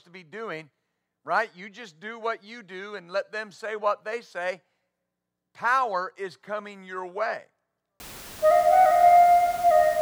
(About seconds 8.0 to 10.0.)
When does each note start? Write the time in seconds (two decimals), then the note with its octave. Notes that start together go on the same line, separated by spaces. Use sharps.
8.43 D#5
8.51 F5
8.71 F#5
8.86 D#5
8.91 F5
9.64 F5
9.71 D#5